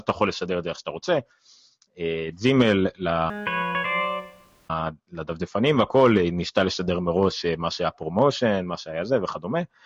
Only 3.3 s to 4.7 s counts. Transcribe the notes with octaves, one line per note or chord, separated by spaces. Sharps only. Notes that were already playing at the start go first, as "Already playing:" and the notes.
Already playing: G#3
F3 B4 C#5
C#5
F#3 C5 D5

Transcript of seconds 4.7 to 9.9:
לדפדפנים והכל, ניסתה לשדר מראש מה שהיה promotion, מה שהיה זה וכדומה,